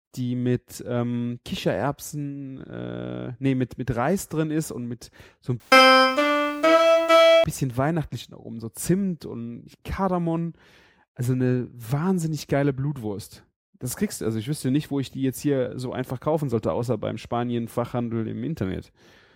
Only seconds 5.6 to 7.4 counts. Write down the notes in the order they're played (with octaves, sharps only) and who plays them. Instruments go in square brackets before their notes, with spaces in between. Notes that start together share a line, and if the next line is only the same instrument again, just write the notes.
[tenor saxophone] C4
D4
E4
E4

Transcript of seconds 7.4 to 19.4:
bisschen weihnachtlichen Aromen, so Zimt und Kardamom. Also eine wahnsinnig geile Blutwurst. Das kriegst du, also ich wüsste nicht, wo ich die jetzt hier so einfach kaufen sollte, außer beim Spanien-Fachhandel im Internet.